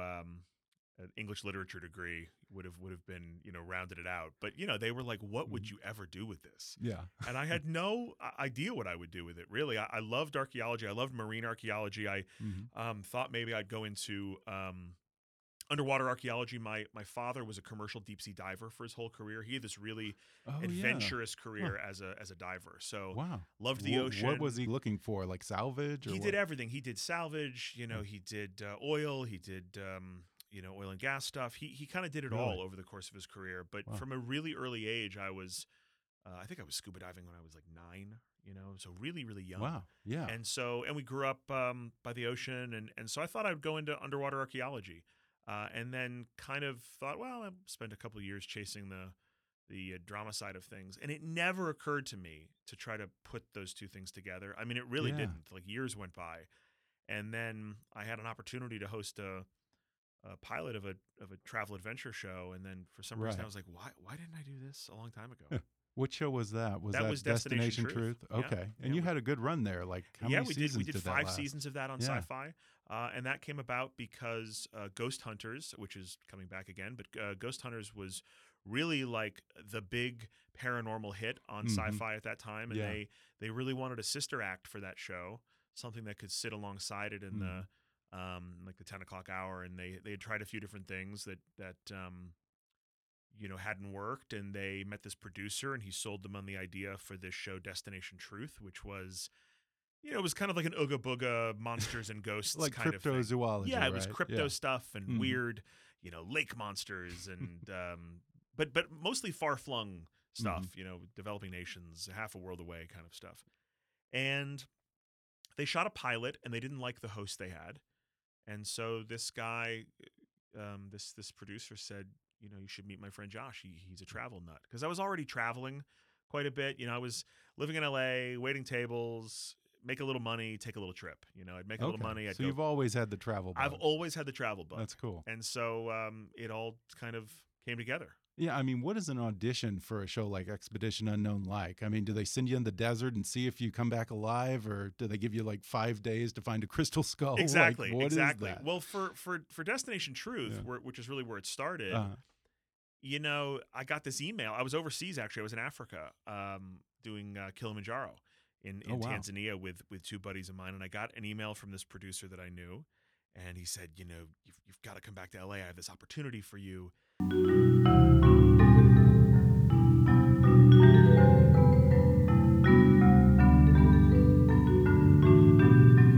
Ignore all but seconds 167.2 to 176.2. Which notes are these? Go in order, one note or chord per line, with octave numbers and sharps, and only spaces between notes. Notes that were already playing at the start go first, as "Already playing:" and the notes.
Already playing: F#2 F#3 B3 D4
F#4
E4
B2 G3 D4 F#4
D2 C3 E3 E4
A2 G3 B3 D4 F#4
E2 B2 G3 C4 A4
G4
C3 E3 G3 A4
F#2 D3 F#3
E2 B2 G3 B3 D4 E4
E2 C3 F#3 B3 E4
B2 G3 D4 F#4
F#4
F#2 E3 G3 G4
A4
B4
E2 D3 F#3 C4 C5
E2 C3 G3 B3 B4
C5
G2 F#3 A3 D4 B4
E2 C3 F#3 A3 E4
C3 G3 B3 D4 F#4
D2 C3 G3
D2 D3 F#3 B3 D4
A4
G2 E3 G3 B3 D4 G4
A4
B2 F#3 B3 D4 B4
F#2 F#3 B3 D4 A4
F#4
G2 D3 A3 D4
A2 E3 A3 D4 F#4
B2 F#3 B3 D4 G4
F#3 C4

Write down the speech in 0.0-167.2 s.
Um, an English literature degree would have would have been you know rounded it out, but you know they were like, "What would you ever do with this?" Yeah. and I had no idea what I would do with it. Really, I, I loved archaeology. I loved marine archaeology. I Mhm. um, thought maybe I'd go into um, underwater archaeology. My my father was a commercial deep sea diver for his whole career. He had this really Oh, adventurous career as a as a diver. So Wow. loved the ocean. What was he looking for? Like salvage? Or he what? did everything. He did salvage. You know, he did uh, oil. He did. Um, you know, oil and gas stuff. He he kind of did it all over the course of his career. But Wow. from a really early age, I was, uh, I think I was scuba diving when I was like nine. You know, so really really young. Wow. Yeah. And so, and we grew up um, by the ocean, and and so I thought I'd go into underwater archaeology, uh, and then kind of thought, well, I spent a couple of years chasing the the uh, drama side of things, and it never occurred to me to try to put those two things together. I mean, it really Yeah. didn't. Like years went by, and then I had an opportunity to host a. A pilot of a of a travel adventure show, and then for some reason Right. I was like, "Why? Why didn't I do this a long time ago?" what show was that? Was That that, was Destination Truth. Yeah. Okay. And Yeah, you we- had a good run there. Like how yeah, many we seasons did. We did, that five seasons of that on Yeah. Sci-Fi, uh, and that came about because uh, Ghost Hunters, which is coming back again, but uh, Ghost Hunters was really like the big paranormal hit on Mhm. Sci-Fi at that time, and Yeah. they they really wanted a sister act for that show, something that could sit alongside it in the Mm-hmm. um, like the ten o'clock hour, and they they had tried a few different things that that. Um, you know hadn't worked and they met this producer and he sold them on the idea for this show destination truth which was you know it was kind of like an ooga booga monsters and ghosts Like kind of thing. cryptozoology. yeah it was right? crypto Yeah. stuff and Mhm. weird you know lake monsters and um but but mostly far-flung stuff Mm-hmm. you know developing nations half a world away kind of stuff and they shot a pilot and they didn't like the host they had and so this guy um this this producer said you know you should meet my friend josh he, he's a travel nut because i was already traveling quite a bit you know i was living in la waiting tables make a little money take a little trip you know i'd make a Okay. little money I'd so go, you've always had the travel. i've always had the travel bug That's cool. and so um it all kind of came together Yeah, I mean, what is an audition for a show like Expedition Unknown like? I mean, do they send you in the desert and see if you come back alive, or do they give you like five days to find a crystal skull? Like, exactly what is exactly well for for for destination truth Yeah. where, which is really where it started Uh, you know, I got this email. I was overseas actually. I was in Africa um, doing uh, Kilimanjaro in, in Oh, wow. Tanzania with with two buddies of mine, and I got an email from this producer that I knew, and he said, you know, you've, you've got to come back to LA. I have this opportunity for you.